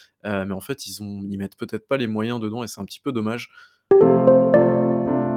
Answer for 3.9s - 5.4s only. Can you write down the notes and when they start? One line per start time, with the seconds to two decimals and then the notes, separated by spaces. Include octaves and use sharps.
3.91 G4
4.01 C3 F3 A3 C4 F4 A4
4.27 C5
4.53 C3 F3 A3 C4 F4 D5
5.06 C3 A3 D4 F4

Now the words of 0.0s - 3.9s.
Heu, mais en fait, ils ont ils mettent peut-être pas les moyens dedans et c'est un petit peu dommage.